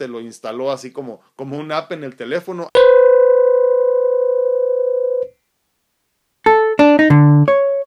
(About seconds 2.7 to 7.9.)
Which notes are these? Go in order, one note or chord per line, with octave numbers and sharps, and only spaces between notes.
B4 C5
A4
D4
D#4
D3
C#5